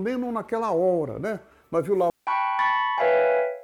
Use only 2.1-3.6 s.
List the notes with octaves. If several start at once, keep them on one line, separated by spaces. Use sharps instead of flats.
G5 A5 B5 C#6 F#6
A5 B5 C#6 A6
B4 C#5 E5 F5 G5 G#5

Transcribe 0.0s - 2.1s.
menos naquela hora, né? Nós viu lá